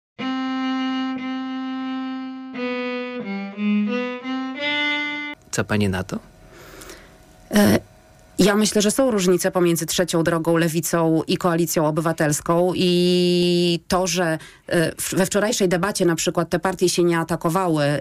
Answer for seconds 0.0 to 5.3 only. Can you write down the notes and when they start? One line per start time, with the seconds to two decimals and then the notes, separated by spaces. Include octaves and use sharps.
0.19 C4
1.20 C4
2.55 B3
3.23 G3
3.56 G#3
3.90 B3
4.24 C4
4.58 D4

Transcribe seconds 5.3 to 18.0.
Co pani na to? E, Ja myślę, że są różnice pomiędzy trzecią drogą, lewicą i koalicją obywatelską i to, że e, we wczorajszej debacie na przykład te partie się nie atakowały